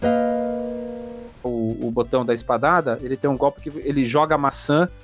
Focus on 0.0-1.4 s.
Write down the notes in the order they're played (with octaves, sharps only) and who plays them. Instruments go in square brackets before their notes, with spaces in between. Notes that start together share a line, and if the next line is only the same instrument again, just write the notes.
[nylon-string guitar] A#3 B4 D#5 F5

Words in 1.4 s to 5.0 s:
o, o botão da espadada, ele tem um golpe que ele joga a maçã